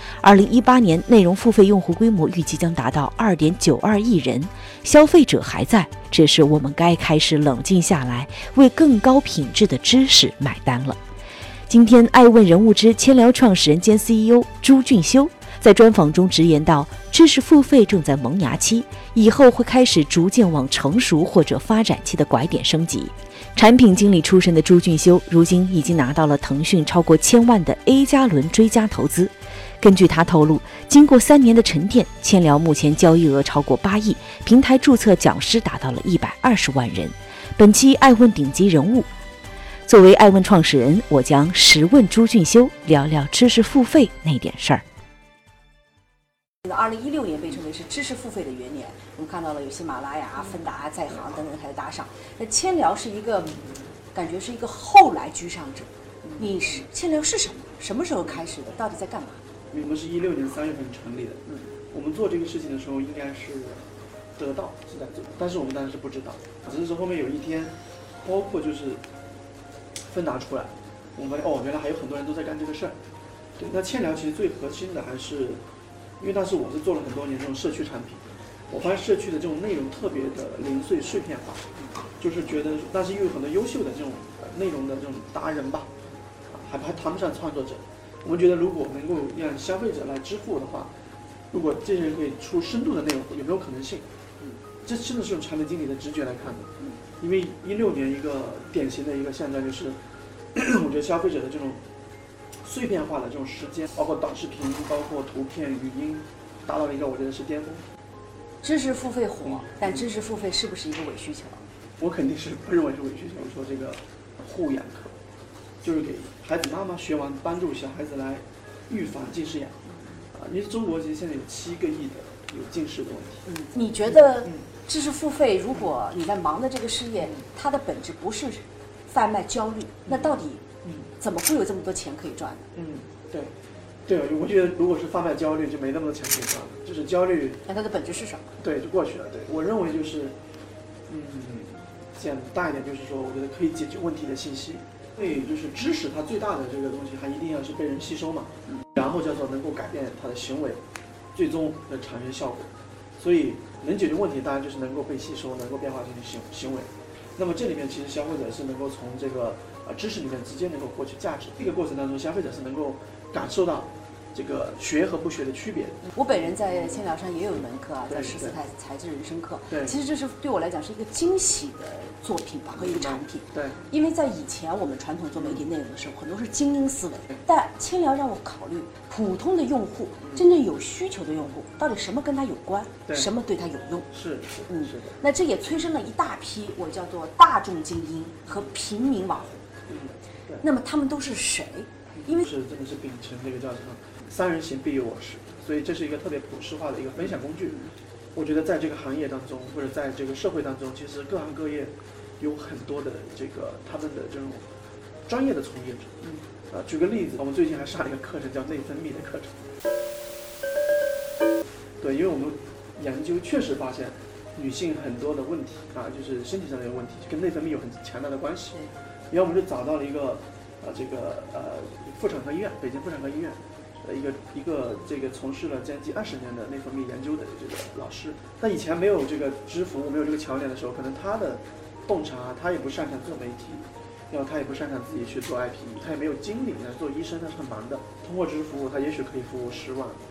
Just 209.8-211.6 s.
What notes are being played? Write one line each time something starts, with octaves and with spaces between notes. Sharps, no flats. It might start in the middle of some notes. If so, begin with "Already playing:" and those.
F4 A#4 C#5 D5
C#5
D5
D5
C#5
E4 A4 C#5 D5